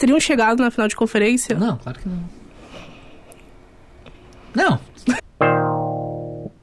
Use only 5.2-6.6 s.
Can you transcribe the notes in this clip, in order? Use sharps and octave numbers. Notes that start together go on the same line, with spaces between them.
A#2 D#3 C5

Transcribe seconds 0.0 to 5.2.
teriam chegado na final de conferência? Não, claro que não. Não,